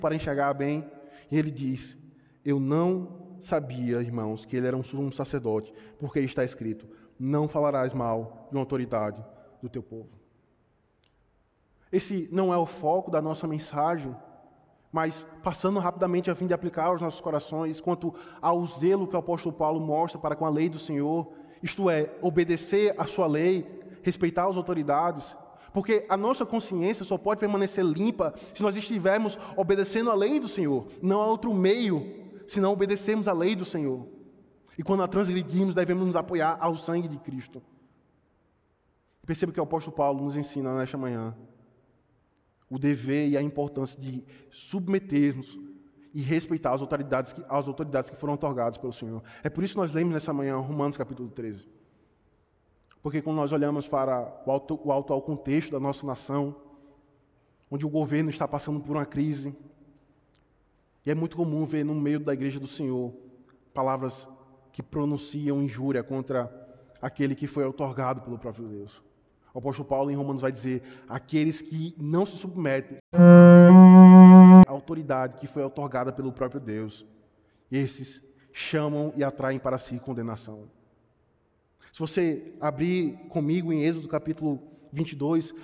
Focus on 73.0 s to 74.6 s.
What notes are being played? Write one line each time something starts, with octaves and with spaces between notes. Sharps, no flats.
F3
F#3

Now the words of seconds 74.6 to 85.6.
à autoridade que foi otorgada pelo próprio Deus, esses chamam e atraem para si condenação. Se você abrir comigo em Êxodo capítulo 22,